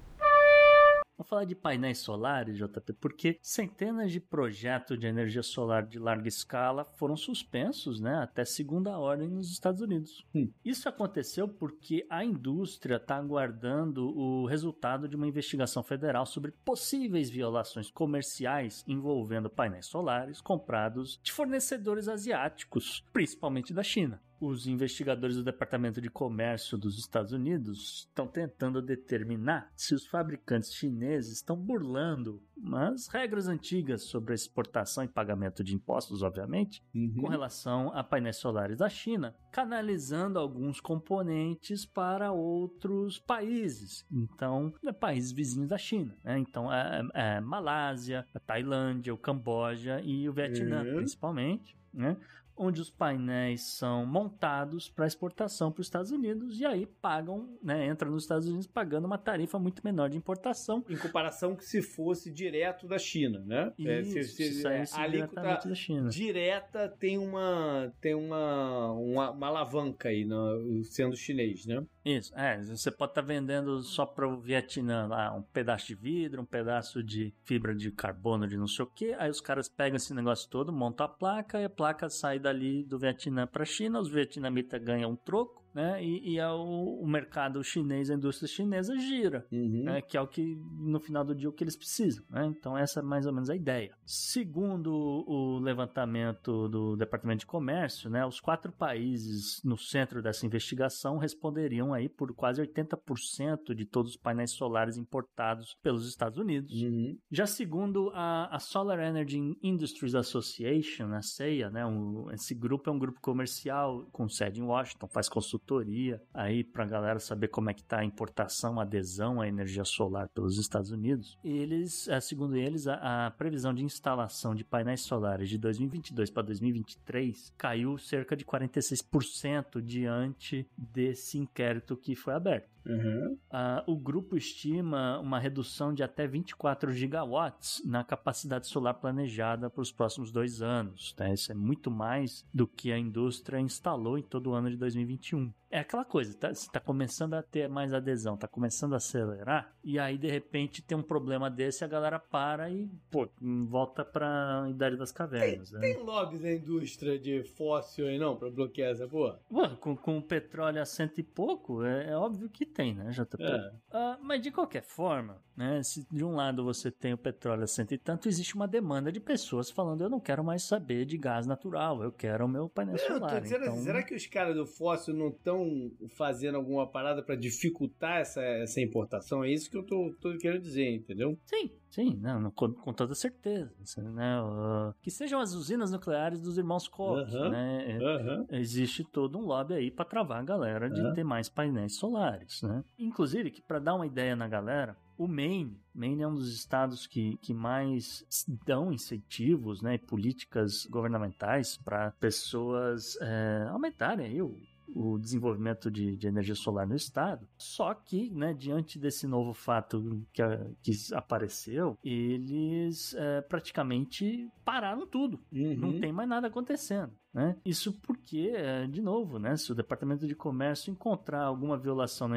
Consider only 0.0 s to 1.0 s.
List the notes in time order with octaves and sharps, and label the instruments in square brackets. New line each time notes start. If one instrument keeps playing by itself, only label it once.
[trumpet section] D5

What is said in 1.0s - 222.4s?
Vamos falar de painéis solares, JP, porque centenas de projetos de energia solar de larga escala foram suspensos, né, até segunda ordem nos Estados Unidos. Hum. Isso aconteceu porque a indústria está aguardando o resultado de uma investigação federal sobre possíveis violações comerciais envolvendo painéis solares comprados de fornecedores asiáticos, principalmente da China os investigadores do Departamento de Comércio dos Estados Unidos estão tentando determinar se os fabricantes chineses estão burlando as regras antigas sobre a exportação e pagamento de impostos, obviamente, uhum. com relação a painéis solares da China, canalizando alguns componentes para outros países. Então, é países vizinhos da China. Né? Então, é, é, Malásia, a Tailândia, o Camboja e o Vietnã, uhum. principalmente. Né? Onde os painéis são montados para exportação para os Estados Unidos e aí pagam, né, entra nos Estados Unidos pagando uma tarifa muito menor de importação. Em comparação que se fosse direto da China, né? Isso, é, se, se, se é, a alíquota da China. direta tem uma tem uma, uma, uma alavanca aí no, sendo chinês, né? Isso, é, você pode estar tá vendendo só para o Vietnã lá um pedaço de vidro, um pedaço de fibra de carbono de não sei o que, aí os caras pegam esse negócio todo, montam a placa e a placa sai dali do Vietnã para a China, os vietnamitas ganham um troco, né? E, e é o, o, mercado chinês, a indústria chinesa gira, uhum. né? Que é o que, no final do dia, o que eles precisam, né? Então essa é mais ou menos a ideia. Segundo o levantamento do Departamento de Comércio, né? Os quatro países no centro dessa investigação responderiam aí por quase 80% de todos os painéis solares importados pelos Estados Unidos. Uhum. Já segundo a, a, Solar Energy Industries Association, a CEIA, né? Um, esse grupo é um grupo comercial com sede em Washington, faz consultoria consultoria aí para a galera saber como é que está a importação, a adesão à energia solar pelos Estados Unidos. Eles, eh, segundo eles, a, a previsão de instalação de painéis solares de 2022 para 2023 caiu cerca de 46% diante desse inquérito que foi aberto. Uhum. Uh, o grupo estima uma redução de até 24 gigawatts na capacidade solar planejada para os próximos dois anos. Tá? Isso é muito mais do que a indústria instalou em todo o ano de 2021 é aquela coisa, tá, você tá começando a ter mais adesão, tá começando a acelerar, e aí de repente tem um problema desse, a galera para e, pô, volta pra Idade das Cavernas. Tem, né? tem lobbies na indústria de fóssil aí não, pra bloquear essa porra? Pô, com, com petróleo a cento e pouco, é, é óbvio que tem, né, JP? É. Uh, mas de qualquer forma, né, se de um lado você tem o petróleo a cento e tanto, existe uma demanda de pessoas falando, eu não quero mais saber de gás natural, eu quero o meu painel solar. Dizendo, então... Será que os caras do fóssil não estão fazendo alguma parada para dificultar essa, essa importação. É isso que eu tô, tô querendo dizer, entendeu? Sim, sim, não, com, com toda certeza. Né? Uh, que sejam as usinas nucleares dos irmãos Koch, uh -huh, né? Uh -huh. Existe todo um lobby aí para travar a galera de -huh. ter mais painéis solares, né? Inclusive, que para dar uma ideia na galera, o Maine, Maine é um dos estados que, que mais dão incentivos, né, políticas governamentais para pessoas é, aumentarem aí o o desenvolvimento de, de, energia solar no estado. Só que, né, diante desse novo fato que, que apareceu, eles é, praticamente pararam tudo. Uhum. Não tem mais nada acontecendo. Né? Isso porque, é, de novo, né, se o Departamento de Comércio encontrar alguma violação na